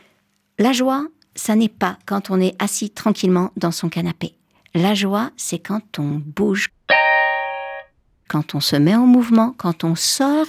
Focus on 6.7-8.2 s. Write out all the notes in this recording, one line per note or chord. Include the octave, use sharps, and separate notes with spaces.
C#5 D#5 G5 A#5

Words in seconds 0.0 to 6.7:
La joie, ça n'est pas quand on est assis tranquillement dans son canapé. La joie, c'est quand on bouge,